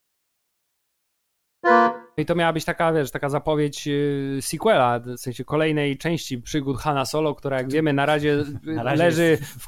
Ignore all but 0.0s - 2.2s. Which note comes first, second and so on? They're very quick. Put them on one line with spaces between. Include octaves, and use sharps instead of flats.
F4 B4 A#3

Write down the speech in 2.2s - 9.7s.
i to miała być taka, wiesz, taka zapowiedź y, sequela, w sensie kolejnej części przygód Hanna Solo, która jak wiemy na razie, na razie leży jest... w